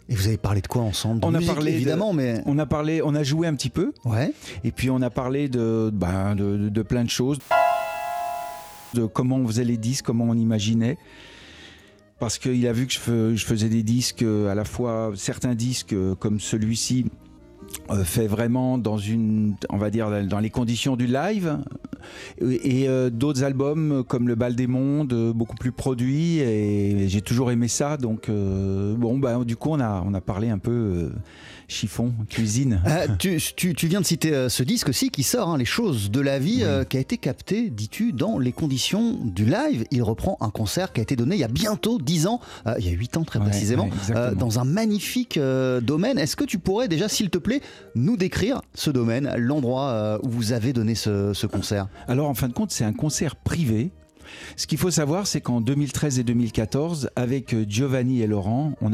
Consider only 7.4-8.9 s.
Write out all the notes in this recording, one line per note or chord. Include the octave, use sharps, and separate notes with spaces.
E5 F5 G#5 B5 C6 F6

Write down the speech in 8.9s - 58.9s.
de comment on faisait les disques, comment on imaginait. Parce qu'il a vu que je, fais- je faisais des disques, euh, à la fois certains disques comme celui-ci, fait vraiment dans une, on va dire, dans les conditions du live, et, euh, d'autres albums euh, comme Le Bal des Mondes, euh, beaucoup plus produits, et j'ai toujours aimé ça. Donc, bon, bah, du coup, on a, parlé un peu chiffon, cuisine. Euh, tu, tu- tu viens de citer euh, ce disque aussi qui sort, hein, Les choses de la vie, euh, qui a été capté, dis-tu, dans les conditions du live. Il reprend un concert qui a été donné il y a bientôt 10 ans, il y a 8 ans très Ouais, précisément, ouais, dans un magnifique domaine. Est-ce que tu pourrais déjà, s'il te plaît, nous décrire ce domaine, l'endroit où vous avez donné ce, ce concert? Alors en fin de compte, c'est un concert privé. Ce qu'il faut savoir, c'est qu'en 2013 et 2014, avec euh, Giovanni et Laurent, on